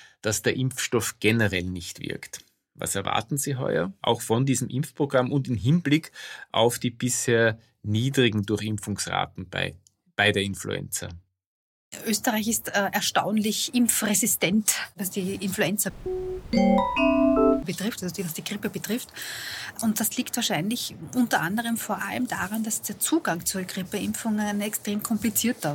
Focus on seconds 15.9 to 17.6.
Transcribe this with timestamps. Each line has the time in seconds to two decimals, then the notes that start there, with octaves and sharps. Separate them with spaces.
16.06 F#4
16.53 G3 A#3 C5 C#5 G5
16.78 A#5 B5
16.96 C4 D4 E5
17.36 G4 A4 E6